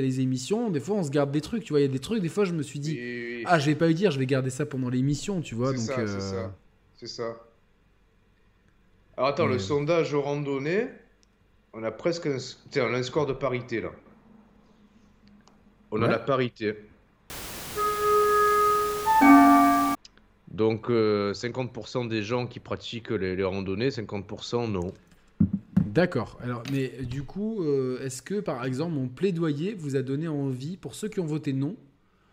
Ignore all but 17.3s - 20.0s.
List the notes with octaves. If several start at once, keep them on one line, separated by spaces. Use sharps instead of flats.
G#4
A5
A#3 C#4 G5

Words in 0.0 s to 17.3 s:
y a les émissions, des fois on se garde des trucs, tu vois, il y a des trucs, des fois je me suis dit, Et- ah, je vais pas lui dire, je vais garder ça pendant l'émission, tu vois. C'est donc, ça, euh, c'est ça. C'est ça. Alors attends, Mais- le sondage randonnée, on a presque un, tiens, on a un score de parité là. On a la parité.